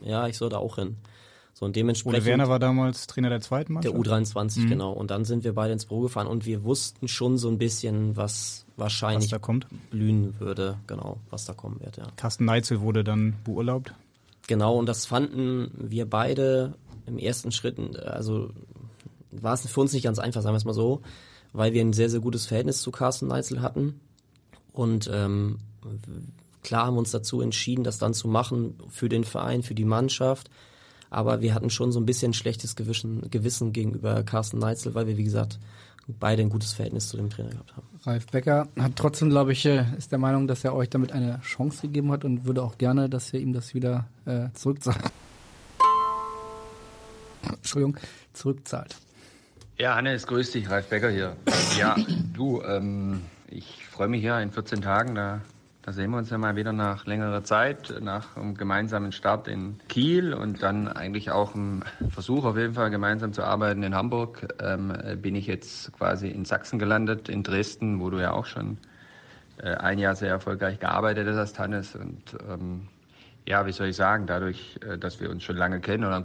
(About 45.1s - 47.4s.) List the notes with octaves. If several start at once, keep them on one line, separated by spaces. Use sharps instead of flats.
A3 C6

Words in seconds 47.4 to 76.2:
Entschuldigung, zurückzahlt. Ja, Hannes, grüß dich, Ralf Becker hier. Ja, du, ähm, ich freue mich ja in 14 Tagen, da da sehen wir uns ja mal wieder nach längerer Zeit, nach einem gemeinsamen Start in Kiel und dann eigentlich auch im Versuch auf jeden Fall gemeinsam zu arbeiten in Hamburg. Ähm, bin ich jetzt quasi in Sachsen gelandet, in Dresden, wo du ja auch schon äh, ein Jahr sehr erfolgreich gearbeitet hast, Hannes. Und ähm, ja, wie soll ich sagen, dadurch, äh, dass wir uns schon lange kennen und ein